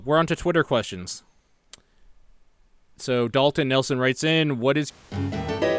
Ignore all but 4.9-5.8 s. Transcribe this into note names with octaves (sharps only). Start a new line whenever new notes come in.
G2 A#2 C#3
D#2 A2 E5
A3 D4 G4 A4
E4 G4 B4 C#5 D#5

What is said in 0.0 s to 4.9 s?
we're on to Twitter questions. So Dalton Nelson writes in, "What is